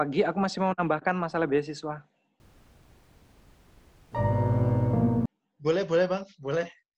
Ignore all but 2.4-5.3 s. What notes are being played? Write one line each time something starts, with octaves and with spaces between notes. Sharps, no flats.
G#1 B2 D5 A#5
F3 A#3 B3